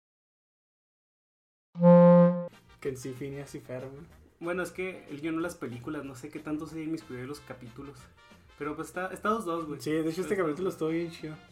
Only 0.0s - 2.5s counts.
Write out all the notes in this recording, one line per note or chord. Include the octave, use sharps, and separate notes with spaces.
F3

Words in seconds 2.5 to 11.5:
Que en sí Phineas y Ferb, güey. Bueno, es que él guionó las películas, no sé qué tanto se inmiscuyó en los capítulos. Pero pues está, está dos dos, güey. Sí, de hecho este capítulo estuvo bien chido.